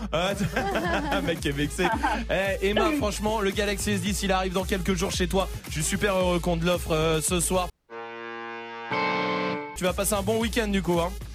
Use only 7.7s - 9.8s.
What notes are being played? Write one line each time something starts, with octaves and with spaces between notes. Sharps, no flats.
A#2
B1 D3 C5 A5 G6 C#7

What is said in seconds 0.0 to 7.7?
Euh, Un mec qui est vexé. Eh, Emma, franchement, le Galaxy S10, il arrive dans quelques jours chez toi. Je suis super heureux qu'on te l'offre euh, ce soir.